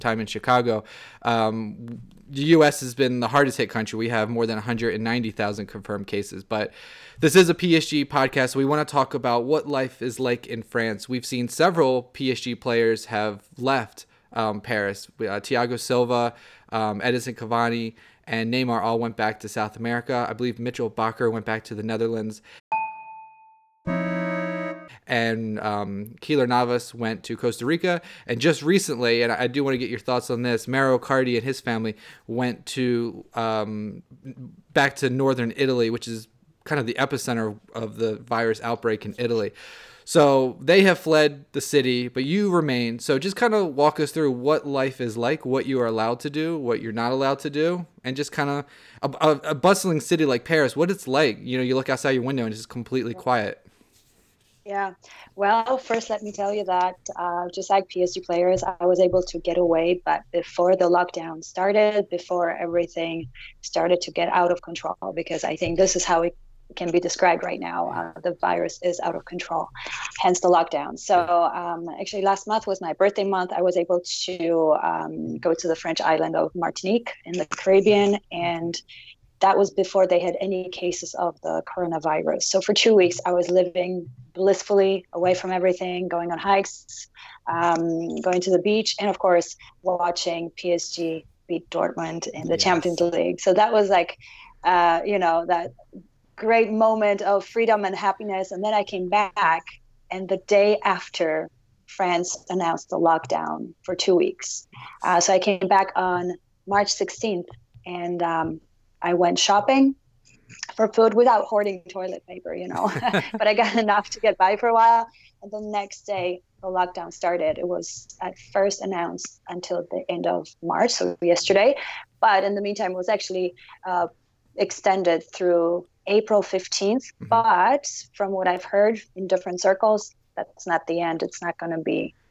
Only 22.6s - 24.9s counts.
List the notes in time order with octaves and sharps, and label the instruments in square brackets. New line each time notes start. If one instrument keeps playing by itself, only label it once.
[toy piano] A5
[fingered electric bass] F3 C4 [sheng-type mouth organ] D#4 E4 C#5